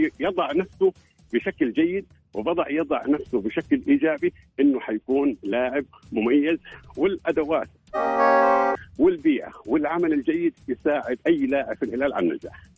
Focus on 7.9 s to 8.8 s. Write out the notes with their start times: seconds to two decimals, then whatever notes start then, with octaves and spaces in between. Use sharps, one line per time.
7.94 A#3 C#4 G4 D#5
8.19 C#5
8.42 C5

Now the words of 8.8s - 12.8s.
والبيئة والعمل الجيد يساعد أي لاعب في الهلال على النجاح.